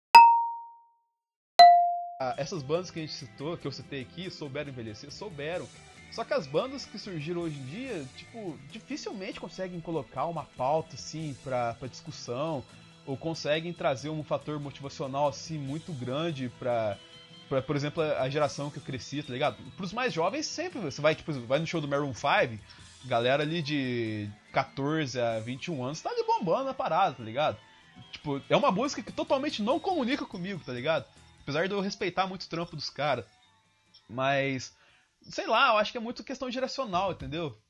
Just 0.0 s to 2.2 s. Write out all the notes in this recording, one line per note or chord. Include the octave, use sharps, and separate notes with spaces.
A#5
F5